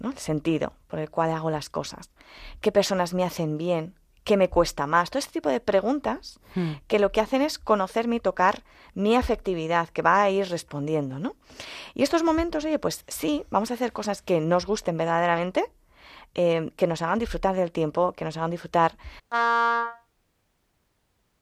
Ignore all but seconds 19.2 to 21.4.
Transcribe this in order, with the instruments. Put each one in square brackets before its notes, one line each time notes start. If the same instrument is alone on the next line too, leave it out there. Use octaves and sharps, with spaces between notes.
[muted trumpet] A#3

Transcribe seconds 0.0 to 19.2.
¿no? El sentido por el cual hago las cosas. ¿Qué personas me hacen bien? ¿Qué me cuesta más? Todo este tipo de preguntas hmm. que lo que hacen es conocerme y tocar mi afectividad, que va a ir respondiendo, ¿no? Y estos momentos, oye, pues sí, vamos a hacer cosas que nos gusten verdaderamente, eh, que nos hagan disfrutar del tiempo, que nos hagan disfrutar